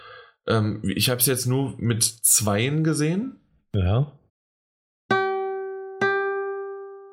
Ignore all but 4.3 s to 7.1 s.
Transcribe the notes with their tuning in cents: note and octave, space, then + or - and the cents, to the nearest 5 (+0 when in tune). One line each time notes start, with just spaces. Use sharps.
G4 -30
G4 +10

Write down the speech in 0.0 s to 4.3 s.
Ähm, ich habe es jetzt nur mit zweien gesehen. Ja.